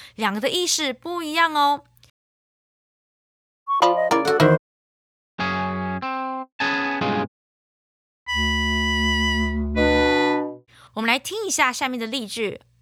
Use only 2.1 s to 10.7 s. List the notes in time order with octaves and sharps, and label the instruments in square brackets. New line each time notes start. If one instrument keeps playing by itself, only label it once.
[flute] C#6
[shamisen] F3 D5 B5 [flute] F4
[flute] D#5
[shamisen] C#3 A#4 [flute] E4 [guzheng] D5
[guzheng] F#4 F#5 [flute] A4
[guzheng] E2 D#3 F#4 [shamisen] E4 [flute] C5
[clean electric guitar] F#2 C#4 G#4
C4
B3 C#4 G#4 G#5 A5
B1 G2 G#3 C#4 F4 G#4
[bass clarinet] D2 [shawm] B5
[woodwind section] B2 D4 [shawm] B4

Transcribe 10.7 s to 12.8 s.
我们来听一下下面的例句